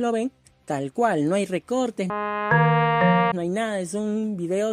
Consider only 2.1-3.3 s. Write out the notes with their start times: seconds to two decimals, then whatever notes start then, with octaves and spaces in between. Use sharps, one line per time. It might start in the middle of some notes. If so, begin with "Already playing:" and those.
Already playing: G#3
2.51 D#3 A#3
3.01 F3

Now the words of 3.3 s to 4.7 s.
no hay nada, es un video